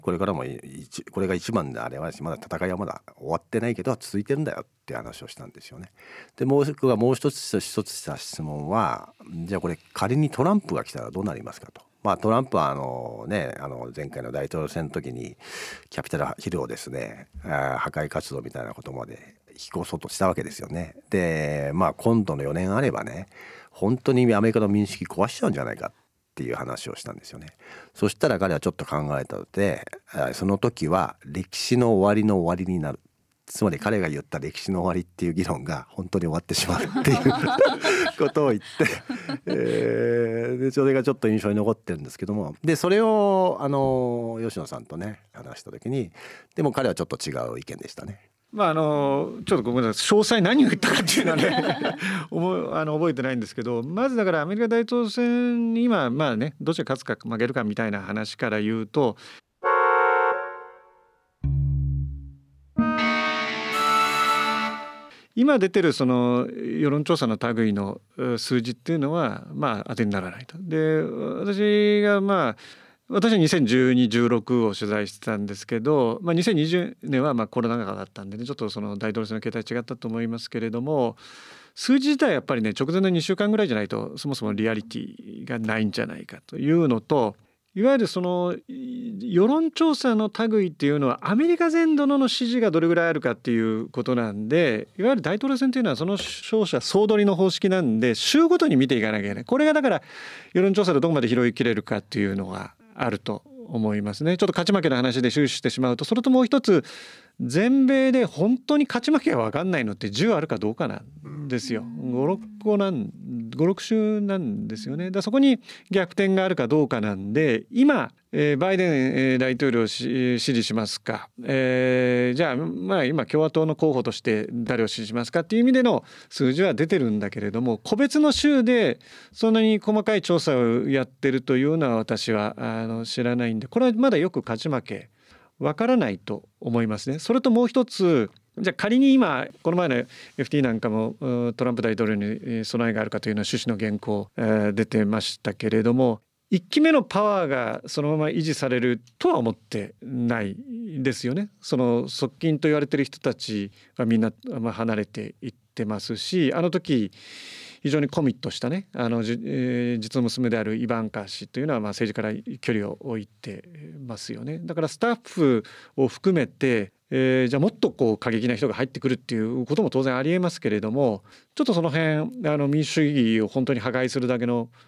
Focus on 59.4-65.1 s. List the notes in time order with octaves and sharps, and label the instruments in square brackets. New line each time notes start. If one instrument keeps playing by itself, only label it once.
[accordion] F#4 A4 A#4 C5 C#5 F#5
[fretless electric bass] C#2
[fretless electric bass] A#3 [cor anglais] D#4
[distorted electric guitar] A3 F#4
[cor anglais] D4 [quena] E6